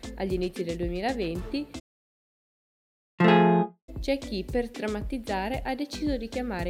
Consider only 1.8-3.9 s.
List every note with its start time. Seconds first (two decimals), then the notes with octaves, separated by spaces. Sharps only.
3.20 F3
3.24 A3
3.28 G#4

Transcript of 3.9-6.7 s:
c'è chi per drammatizzare ha deciso di chiamare